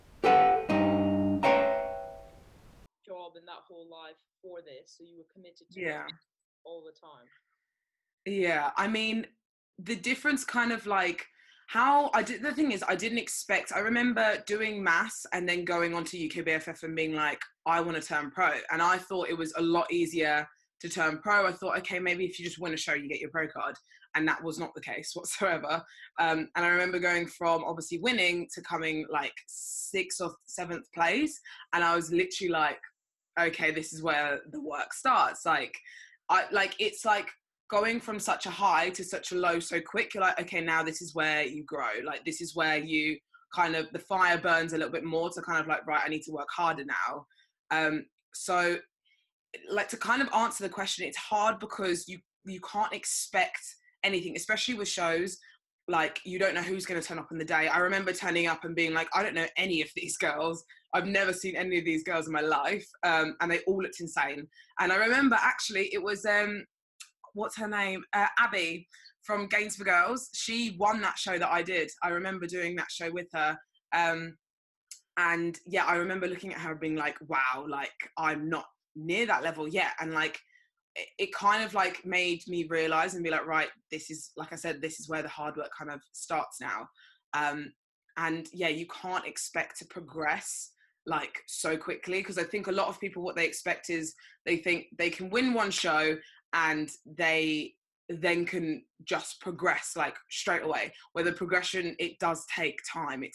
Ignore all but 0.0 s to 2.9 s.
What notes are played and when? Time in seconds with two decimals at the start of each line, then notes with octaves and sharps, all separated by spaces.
0.24 G4 A4 B4 F#5
0.70 G2 D#4
1.43 B4 C#5 E5 G5 A#5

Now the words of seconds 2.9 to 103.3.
job and that whole life for this, so you were committed to Yeah. it all the time. Yeah, I mean, the difference kind of like how I did the thing is I didn't expect I remember doing mass and then going on to UKBFF and being like, I want to turn pro. And I thought it was a lot easier to turn pro. I thought, okay, maybe if you just win a show, you get your pro card. And that was not the case whatsoever. Um, and I remember going from obviously winning to coming like sixth or seventh place. And I was literally like, okay, this is where the work starts. Like, I like it's like going from such a high to such a low so quick you're like okay now this is where you grow like this is where you kind of the fire burns a little bit more to kind of like right i need to work harder now um so like to kind of answer the question it's hard because you you can't expect anything especially with shows like you don't know who's going to turn up on the day i remember turning up and being like i don't know any of these girls i've never seen any of these girls in my life um, and they all looked insane and i remember actually it was um what's her name? Uh, Abby from Games for Girls. She won that show that I did. I remember doing that show with her. Um, and yeah, I remember looking at her and being like, wow, like I'm not near that level yet. And like, it, kind of like made me realize and be like, right, this is, like I said, this is where the hard work kind of starts now. Um, and yeah, you can't expect to progress like so quickly because I think a lot of people, what they expect is they think they can win one show and they then can just progress like straight away where the progression it does take time it